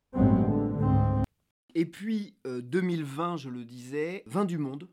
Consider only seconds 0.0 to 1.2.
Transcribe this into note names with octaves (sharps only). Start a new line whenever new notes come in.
A1 G2 F#3 G#3 B3 C4
D3
C#2 G#2 C4